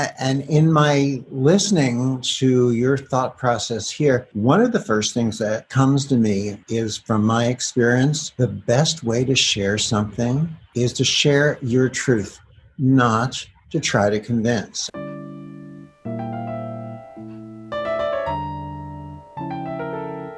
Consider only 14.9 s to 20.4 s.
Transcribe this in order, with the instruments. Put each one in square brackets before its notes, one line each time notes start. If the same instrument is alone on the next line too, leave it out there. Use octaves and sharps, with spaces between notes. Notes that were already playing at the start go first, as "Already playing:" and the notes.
[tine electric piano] D3 G3 C#4 E4 [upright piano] D5
[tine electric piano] A#2 G3 A#3 E4 [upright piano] E5
[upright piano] G5
F5
E5
[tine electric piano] A#2 A3 E4
[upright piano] D5
E5
D5
C#5
[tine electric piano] E2 D3 G3 D4 [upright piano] A#5
[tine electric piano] C#3 F3 C#4 E4 [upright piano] A5
[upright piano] G5
E5
A#4
A4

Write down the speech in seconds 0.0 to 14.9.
And in my listening to your thought process here, one of the first things that comes to me is from my experience, the best way to share something is to share your truth, not to try to convince.